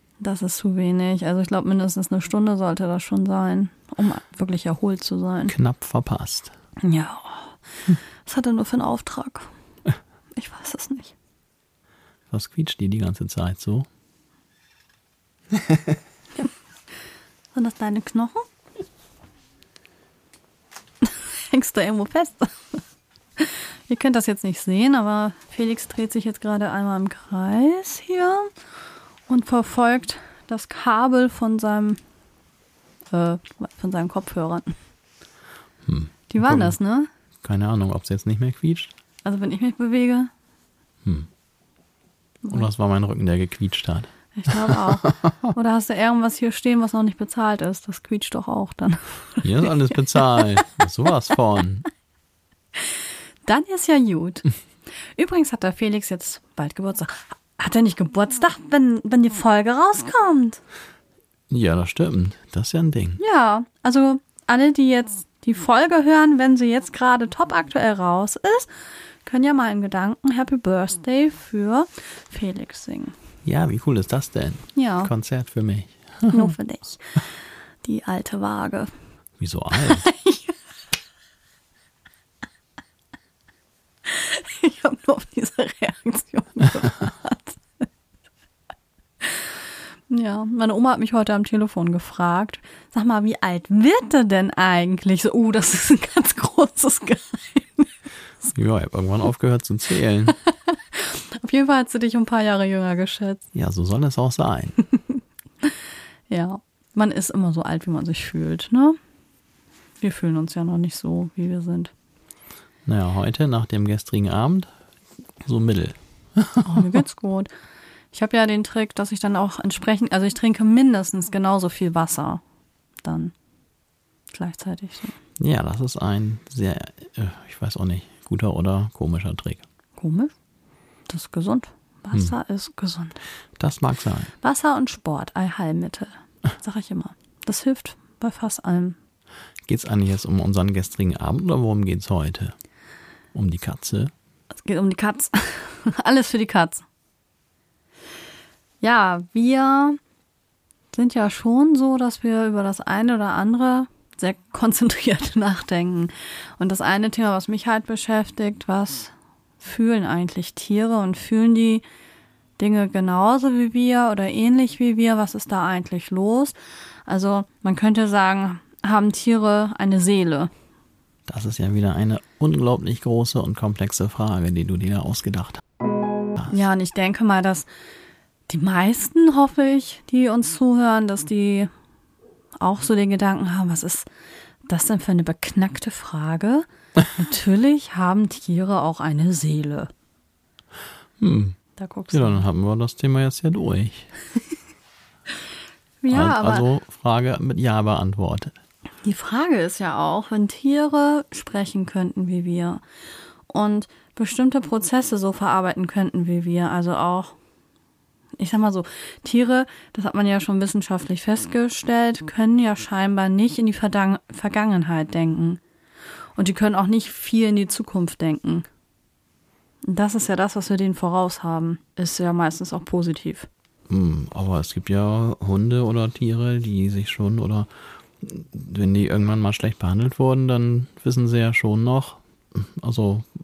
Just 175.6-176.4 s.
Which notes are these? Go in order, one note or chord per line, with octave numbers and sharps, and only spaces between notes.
B2 G#3 B5
G#5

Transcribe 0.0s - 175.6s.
Das ist zu wenig. Also ich glaube, mindestens eine Stunde sollte das schon sein, um wirklich erholt zu sein. Knapp verpasst. Ja. Was hat er nur für einen Auftrag? Ich weiß es nicht. Was quietscht die die ganze Zeit so? Sind das deine Knochen? Hängst du irgendwo fest? Ihr könnt das jetzt nicht sehen, aber Felix dreht sich jetzt gerade einmal im Kreis hier und verfolgt das Kabel von seinem äh, von seinen Kopfhörern. Hm. Die waren Komm. das, ne? Keine Ahnung, ob es jetzt nicht mehr quietscht. Also wenn ich mich bewege, Oder es war mein Rücken, der gequietscht hat. ich glaube auch. Oder hast du irgendwas hier stehen, was noch nicht bezahlt ist? Das quietscht doch auch dann. Hier ist alles bezahlt. Sowas von. Dann ist ja gut. Übrigens hat der Felix jetzt bald Geburtstag. Hat er nicht Geburtstag, wenn, wenn die Folge rauskommt? Ja, das stimmt. Das ist ja ein Ding. Ja, also alle, die jetzt die Folge hören, wenn sie jetzt gerade top aktuell raus ist, können ja mal in Gedanken Happy Birthday für Felix singen. Ja, wie cool ist das denn? Ja, Konzert für mich. nur für dich. Die alte Waage. Wieso alt? Ich habe nur auf diese Reaktion gewartet. Ja, meine Oma hat mich heute am Telefon gefragt, sag mal, wie alt wird er denn eigentlich? So, uh, das ist ein ganz großes Geheimnis. ja, ich habe irgendwann aufgehört zu zählen. Auf jeden Fall hat sie dich um ein paar Jahre jünger geschätzt. Ja, so soll es auch sein. Ja, man ist immer so alt, wie man sich fühlt, ne? Wir fühlen uns ja noch nicht so, wie wir sind. Naja, heute nach dem gestrigen Abend so mittel. Oh, mir geht's gut. Ich habe ja den Trick, dass ich dann auch entsprechend, also ich trinke mindestens genauso viel Wasser dann gleichzeitig. Ja, das ist ein sehr, äh, ich weiß auch nicht, guter oder komischer Trick. Komisch. Das ist gesund. Wasser ist gesund. Das mag sein. Wasser und Sport, Allheilmittel. Sag ich immer. Das hilft bei fast allem. Geht's eigentlich jetzt um unseren gestrigen Abend oder worum geht's heute? Um die Katze? Es geht um die Katz. Alles für die Katz. Ja, wir sind ja schon so, dass wir über das eine oder andere sehr konzentriert nachdenken. Und das eine Thema, was mich halt beschäftigt, was fühlen eigentlich Tiere und fühlen die Dinge genauso wie wir oder ähnlich wie wir? Was ist da eigentlich los? Also man könnte sagen, haben Tiere eine Seele? Das ist ja wieder eine unglaublich große und komplexe Frage, die du dir da ausgedacht